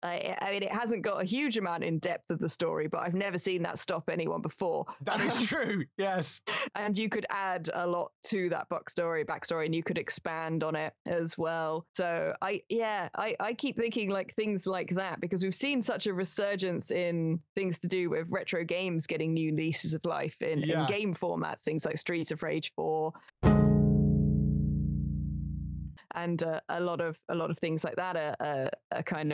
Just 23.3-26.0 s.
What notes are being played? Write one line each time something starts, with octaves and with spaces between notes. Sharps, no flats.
B1 F2 D3 G#3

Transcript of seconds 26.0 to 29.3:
and uh, a lot of a lot of things like that are, are, are, kind